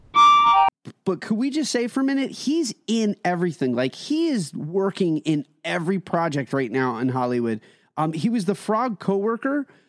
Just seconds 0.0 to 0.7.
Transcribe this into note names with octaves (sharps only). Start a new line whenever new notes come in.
A#5 D6
G5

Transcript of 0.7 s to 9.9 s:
But could we just say for a minute, he's in everything. Like he is working in every project right now in Hollywood. Um, he was the frog coworker,